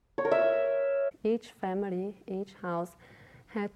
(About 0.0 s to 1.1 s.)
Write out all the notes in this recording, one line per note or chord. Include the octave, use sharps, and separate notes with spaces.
C#5
A#4
E5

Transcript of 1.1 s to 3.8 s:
each family, each house, had